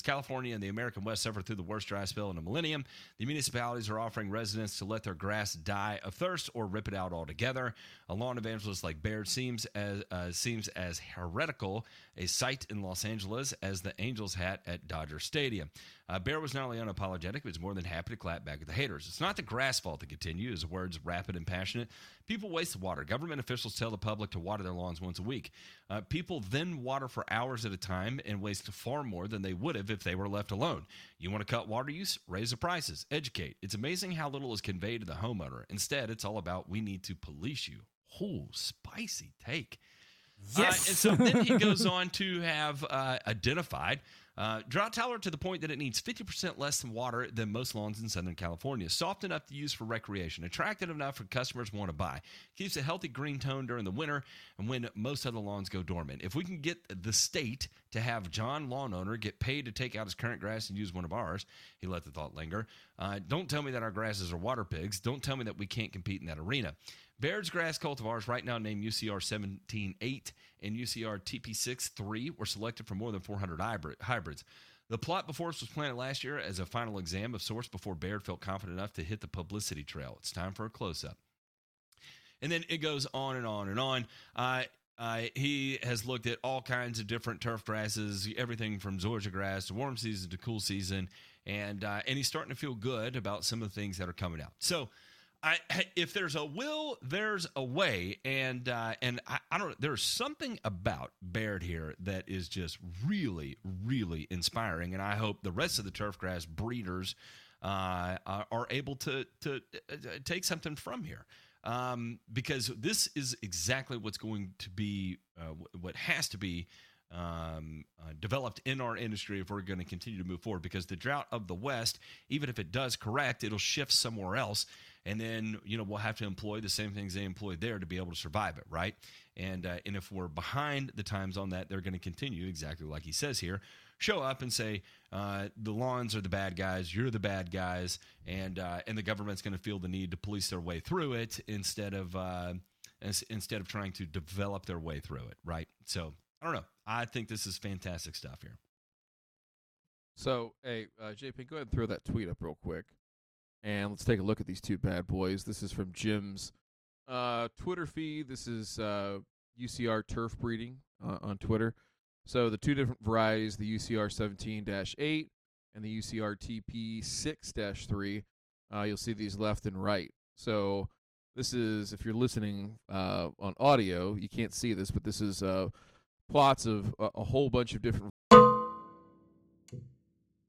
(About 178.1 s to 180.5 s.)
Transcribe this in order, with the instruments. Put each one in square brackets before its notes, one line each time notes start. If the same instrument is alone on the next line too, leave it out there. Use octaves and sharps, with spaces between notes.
[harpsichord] A3 B4 [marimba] C6 D#6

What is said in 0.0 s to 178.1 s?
California and the American West suffer through the worst dry spell in a millennium, the municipalities are offering residents to let their grass die of thirst or rip it out altogether. A lawn evangelist like Baird seems as uh, seems as heretical a sight in Los Angeles as the Angels hat at Dodger Stadium. Uh, Baird was not only unapologetic, but was more than happy to clap back at the haters. It's not the grass fault to continue. His words rapid and passionate. People waste water. Government officials tell the public to water their lawns once a week. Uh, people then water for hours at a time and waste far more than they would have if they were left alone. You want to cut water use? Raise the prices. Educate. It's amazing how little is conveyed to the homeowner. Instead, it's all about we need to police you. Oh, spicy take. Yes. Uh, and so then he goes on to have uh, identified uh, drought tolerant to the point that it needs 50% less water than most lawns in Southern California. Soft enough to use for recreation, attractive enough for customers want to buy. Keeps a healthy green tone during the winter and when most other lawns go dormant. If we can get the state to have John lawn owner get paid to take out his current grass and use one of ours, he let the thought linger. Uh, don't tell me that our grasses are water pigs. Don't tell me that we can't compete in that arena. Baird's grass cultivars, right now named UCR 17.8 and UCR TP6.3, were selected from more than 400 hybrids. The plot before us was planted last year as a final exam of sorts before Baird felt confident enough to hit the publicity trail. It's time for a close up. And then it goes on and on and on. Uh, uh, he has looked at all kinds of different turf grasses, everything from Zoysia grass to warm season to cool season, and uh, and he's starting to feel good about some of the things that are coming out. So, I, if there's a will, there's a way, and uh, and I, I don't. There's something about Baird here that is just really, really inspiring, and I hope the rest of the turfgrass breeders uh, are able to to uh, take something from here um, because this is exactly what's going to be uh, what has to be um, uh, developed in our industry if we're going to continue to move forward. Because the drought of the West, even if it does correct, it'll shift somewhere else, and then you know we'll have to employ the same things they employed there to be able to survive it, right? And uh, and if we're behind the times on that, they're going to continue exactly like he says here. Show up and say uh, the lawns are the bad guys, you're the bad guys, and uh, and the government's going to feel the need to police their way through it instead of uh, instead of trying to develop their way through it, right? So I don't know. I think this is fantastic stuff here. So, hey, uh, JP, go ahead and throw that tweet up real quick, and let's take a look at these two bad boys. This is from Jim's uh, Twitter feed. This is uh, UCR turf breeding uh, on Twitter. So the two different varieties, the UCR 17-8 and the UCR TP 6-3. Uh, you'll see these left and right. So this is, if you're listening uh, on audio, you can't see this, but this is uh, plots of a, a whole bunch of different